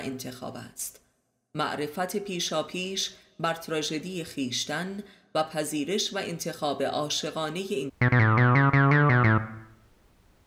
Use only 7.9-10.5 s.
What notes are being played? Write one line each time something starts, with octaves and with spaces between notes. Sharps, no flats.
B2
B2
A2
B2
C#3
C#3
D3
B2
A2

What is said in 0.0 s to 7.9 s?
انتخاب است. معرفت پیشا پیش بر تراژدی خیشتن و پذیرش و انتخاب عاشقانه این